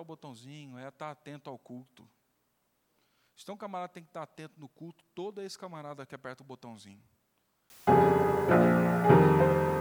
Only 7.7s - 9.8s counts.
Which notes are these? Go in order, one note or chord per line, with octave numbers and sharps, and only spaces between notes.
G1 F2 C#3 G3 G#4
A#1 A#2 F3
G#4
F2 D#3 G3 A#4
C5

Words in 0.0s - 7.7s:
o botãozinho, é estar atento ao culto. Um camarada tem que estar atento no culto, todo esse camarada que aperta o botãozinho.